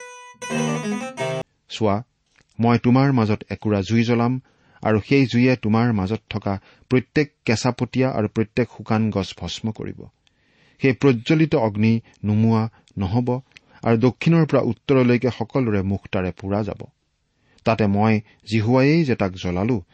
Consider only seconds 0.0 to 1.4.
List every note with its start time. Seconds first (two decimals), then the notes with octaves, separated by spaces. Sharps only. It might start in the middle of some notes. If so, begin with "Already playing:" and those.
Already playing: B4
0.42 B4
0.50 D#2 C5
0.55 D#3 B4
0.67 D4
0.75 B3
0.83 G#3
0.92 B3
1.01 C4
1.17 C3 D#3 D#4